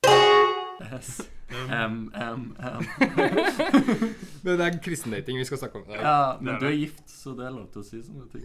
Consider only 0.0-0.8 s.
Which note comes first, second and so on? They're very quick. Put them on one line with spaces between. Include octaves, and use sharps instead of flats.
C5 G#4 F#4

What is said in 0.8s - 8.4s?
S. M, M, M. Men det er kristendating vi skal snakke om. Ja, men du er gift, så det er lov til å si sånne ting.